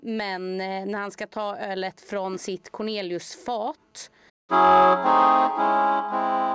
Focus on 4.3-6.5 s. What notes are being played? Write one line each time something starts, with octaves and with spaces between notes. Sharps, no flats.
F#3 C#4 E4 G#4
A3 C4 D#4 G#4
G#3 C#4 E4
G#3 C4 E4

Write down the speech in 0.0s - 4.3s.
men eh, när han ska ta ölet från sitt Cornelius-fat